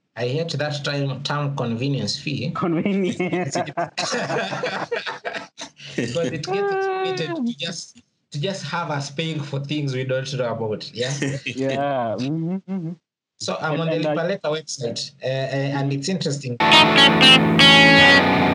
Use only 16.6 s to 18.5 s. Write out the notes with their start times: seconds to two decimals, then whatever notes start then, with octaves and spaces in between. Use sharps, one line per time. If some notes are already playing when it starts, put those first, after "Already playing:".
Already playing: E3 A3 D4 F#4 A4
16.73 D#4
16.98 C#4
17.22 C4
17.60 C#4
17.98 F#2 D3 G#3 B3